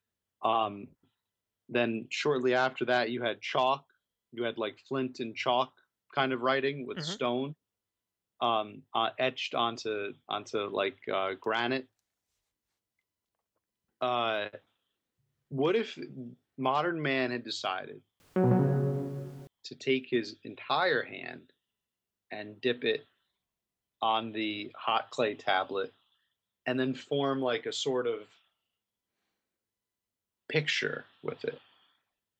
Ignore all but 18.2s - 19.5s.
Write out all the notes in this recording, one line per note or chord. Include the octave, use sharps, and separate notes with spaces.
F#3
B2
F#3
C#3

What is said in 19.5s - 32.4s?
to take his entire hand and dip it on the hot clay tablet and then form like a sort of picture with it?